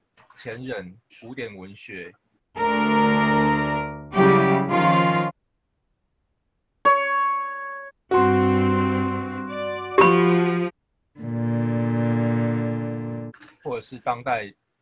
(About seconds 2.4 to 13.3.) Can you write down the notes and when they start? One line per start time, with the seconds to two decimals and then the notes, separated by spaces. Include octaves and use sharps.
2.57 D2 D4 A#4
4.15 C#3 F#3 G3 E4 G4
4.70 D#3 F3 C#4 F4
6.85 C#5
8.11 G2 C4 F#4 C6
9.49 D5
9.98 F3 G4 B5
11.20 A#2 D3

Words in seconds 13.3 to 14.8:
或者是当代